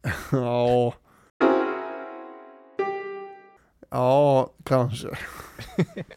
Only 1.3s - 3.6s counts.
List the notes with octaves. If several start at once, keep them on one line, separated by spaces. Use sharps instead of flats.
C4 C#4 E4 F#4 G#4 A#4
G4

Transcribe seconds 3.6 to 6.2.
Ja, kanske.